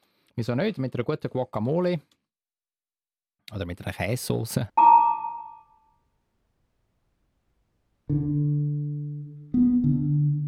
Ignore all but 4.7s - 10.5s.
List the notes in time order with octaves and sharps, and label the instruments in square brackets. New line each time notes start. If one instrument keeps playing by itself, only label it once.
[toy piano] A5 A#5 D6
[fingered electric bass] D3
B3
D3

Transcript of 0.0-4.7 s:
Wieso nicht? Mit einer guten Guacamole. Oder mit einer Käsesauce.